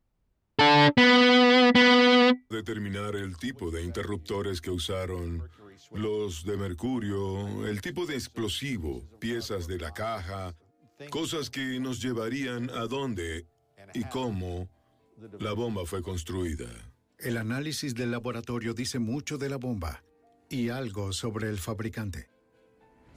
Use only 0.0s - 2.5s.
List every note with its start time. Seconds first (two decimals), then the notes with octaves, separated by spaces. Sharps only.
0.59 D4 A4
0.98 B3
1.75 B3